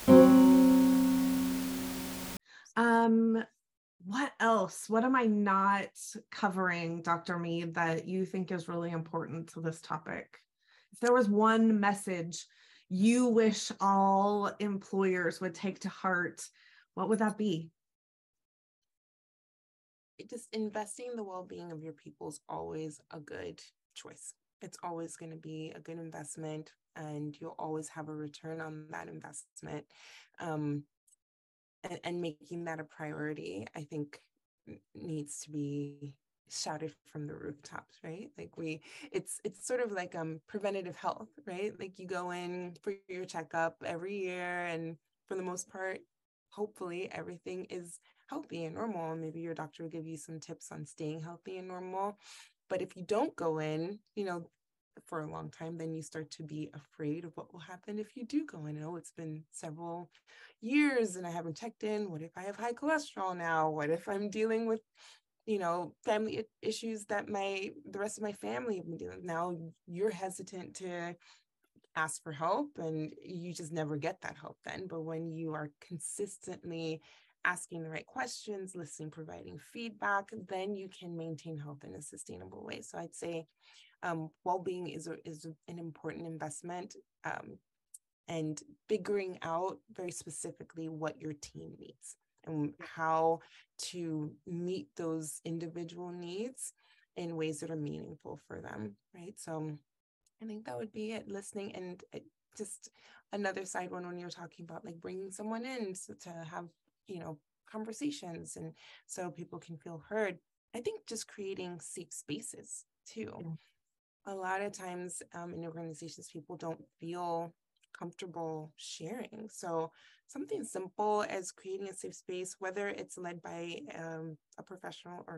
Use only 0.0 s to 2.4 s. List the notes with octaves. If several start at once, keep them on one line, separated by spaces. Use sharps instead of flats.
F#3 C4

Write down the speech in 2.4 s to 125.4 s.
Um, what else? What am I not covering, Dr. Mead, that you think is really important to this topic? If there was one message you wish all employers would take to heart, what would that be? just investing in the well-being of your people is always a good choice it's always going to be a good investment and you'll always have a return on that investment um, and, and making that a priority i think needs to be shouted from the rooftops right like we it's it's sort of like um preventative health right like you go in for your checkup every year and for the most part hopefully everything is healthy and normal. Maybe your doctor will give you some tips on staying healthy and normal. But if you don't go in, you know, for a long time, then you start to be afraid of what will happen if you do go in. Oh, it's been several years and I haven't checked in. What if I have high cholesterol now? What if I'm dealing with, you know, family issues that my the rest of my family have been dealing with? Now you're hesitant to ask for help and you just never get that help then. But when you are consistently asking the right questions, listening, providing feedback, then you can maintain health in a sustainable way. So I'd say um, well-being is, a, is an important investment um, and figuring out very specifically what your team needs and how to meet those individual needs in ways that are meaningful for them, right? So I think that would be it, listening and uh, just another side one when you're talking about like bringing someone in so to have you know conversations and so people can feel heard i think just creating safe spaces too yeah. a lot of times um, in organizations people don't feel comfortable sharing so something simple as creating a safe space whether it's led by um, a professional or